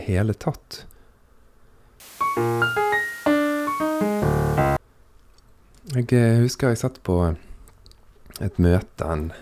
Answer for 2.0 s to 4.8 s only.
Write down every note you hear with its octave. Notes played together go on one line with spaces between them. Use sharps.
C#6
A#2
F6
G#4
A#6
D4
C#6
D#4
G#3
D1
C#2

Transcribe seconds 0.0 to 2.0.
hele tatt.